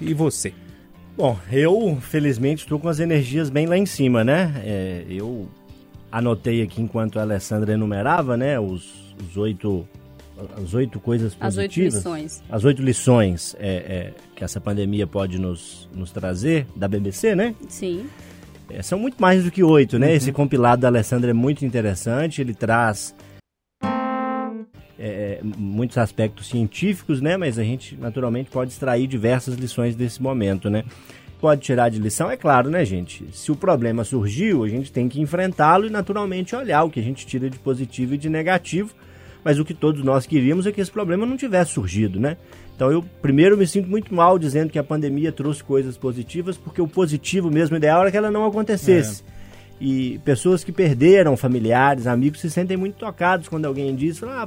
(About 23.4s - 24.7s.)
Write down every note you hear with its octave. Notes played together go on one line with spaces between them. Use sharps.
A3 A#3 C4